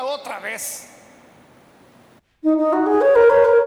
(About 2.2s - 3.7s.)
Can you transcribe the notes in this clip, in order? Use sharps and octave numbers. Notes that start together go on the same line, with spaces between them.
D#4
D#4
F#4
G#4
C#5
A#4
C#5
A#4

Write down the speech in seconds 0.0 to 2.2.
otra vez